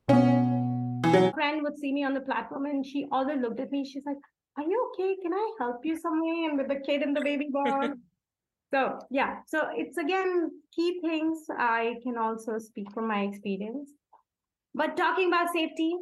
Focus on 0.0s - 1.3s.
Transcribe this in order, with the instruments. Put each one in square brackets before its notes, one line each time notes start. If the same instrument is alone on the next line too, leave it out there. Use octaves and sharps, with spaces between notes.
[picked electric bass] B2 B3 [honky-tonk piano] C#4
[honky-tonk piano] E3
F#3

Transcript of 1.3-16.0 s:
friend would see me on the platform and she always looked at me. She's like, Are you okay? Can I help you somewhere? And with the kid and the baby boy. So yeah. So it's again key things I can also speak from my experience. But talking about safety,